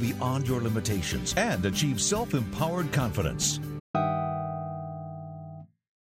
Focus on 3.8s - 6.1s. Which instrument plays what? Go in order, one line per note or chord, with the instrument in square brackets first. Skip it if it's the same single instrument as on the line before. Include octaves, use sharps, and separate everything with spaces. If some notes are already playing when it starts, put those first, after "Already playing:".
[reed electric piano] G2 D#3 E5 F#5 G5 D#6